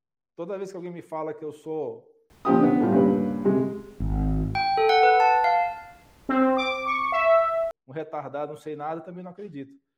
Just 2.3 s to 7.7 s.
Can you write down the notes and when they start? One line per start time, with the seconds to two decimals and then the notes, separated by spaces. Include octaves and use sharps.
2.45 A#2 F3 G4 D#6
2.60 B3 D4
2.80 A2 G3 F4
2.92 G2 A#2 C#3 B4
3.45 C3 G#3
4.00 G#1
4.55 G5
4.77 A4
4.89 F#5
5.03 B4
5.20 A5
5.44 F5
6.29 C4
6.57 D6
6.86 C#6
7.12 E5